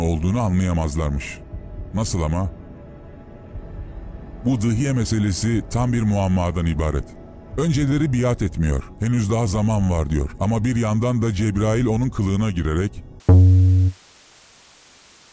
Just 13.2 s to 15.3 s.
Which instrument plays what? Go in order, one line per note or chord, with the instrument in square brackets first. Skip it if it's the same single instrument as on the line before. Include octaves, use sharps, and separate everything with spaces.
[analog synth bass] F#2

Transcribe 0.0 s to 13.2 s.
olduğunu anlayamazlarmış. Nasıl ama? Bu Dıhye meselesi tam bir muammadan ibaret. Önceleri biat etmiyor, henüz daha zaman var diyor ama bir yandan da Cebrail onun kılığına girerek